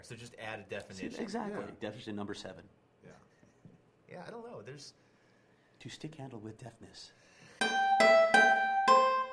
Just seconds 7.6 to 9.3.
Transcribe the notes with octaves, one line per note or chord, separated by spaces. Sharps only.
G5
E5
G5
C5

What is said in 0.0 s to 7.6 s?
So just add a See, definition. exactly. Yeah. Definition number seven. yeah. Yeah, I don't know. There's To stick handle with deafness.